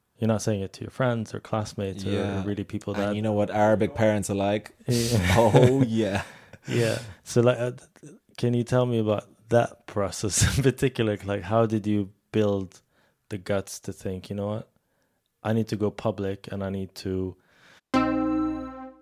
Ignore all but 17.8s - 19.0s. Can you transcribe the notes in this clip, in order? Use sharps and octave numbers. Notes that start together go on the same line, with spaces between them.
A#1 C4 D#4 E6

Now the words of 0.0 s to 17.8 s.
You're not saying it to your friends or classmates Yeah. or really people that And you know what Arabic parents are like? Yeah. oh yeah. yeah. So like, uh, can you tell me about that process in particular? Like, how did you build the guts to think, you know what, I need to go public and I need to